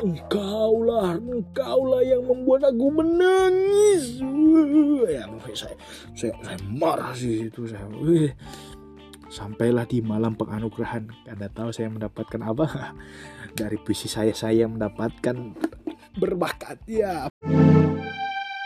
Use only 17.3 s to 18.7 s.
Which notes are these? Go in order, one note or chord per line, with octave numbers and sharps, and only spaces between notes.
F#2 D#3 A3 C4 A4
G5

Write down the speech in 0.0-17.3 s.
engkau lah engkau lah yang membuat aku menangis. Uh, ya saya saya saya marah sih itu saya. Uh, sampailah di malam penganugerahan. Anda tahu saya mendapatkan apa? dari puisi saya saya mendapatkan berbakat. Ya